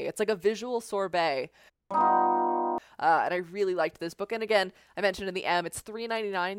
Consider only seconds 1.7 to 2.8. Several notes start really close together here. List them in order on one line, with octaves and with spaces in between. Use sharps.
G3 D#4 B3 F4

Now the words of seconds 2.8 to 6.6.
Uh, and I really liked this book. And again, I mentioned in the M, it's $3.99.